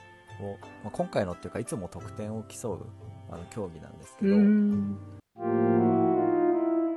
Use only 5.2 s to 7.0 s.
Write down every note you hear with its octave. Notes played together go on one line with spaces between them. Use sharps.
A2 F3 A#3 F4 G4
E4 F#4
D#4 F4
E4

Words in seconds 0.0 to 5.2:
を、まあ、今回のっていうか、いつも得点を競う、あの、競技なんですけど、ん。